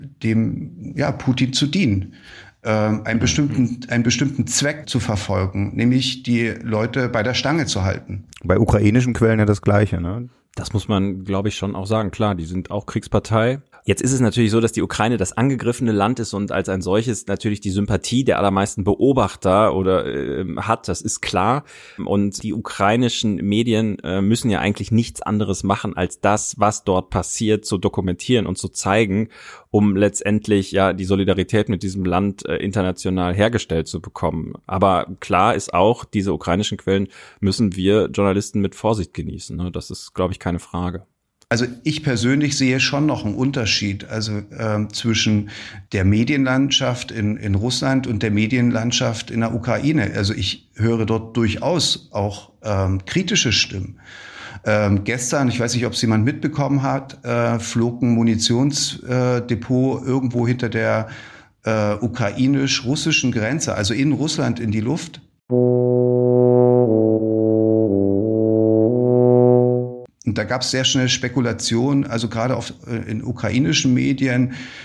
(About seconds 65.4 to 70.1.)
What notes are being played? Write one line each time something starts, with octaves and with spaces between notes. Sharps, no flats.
B2
A2
A2
G2
A2
B2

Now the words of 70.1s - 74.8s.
Und da gab es sehr schnell Spekulationen, also gerade auf, äh, in ukrainischen Medien,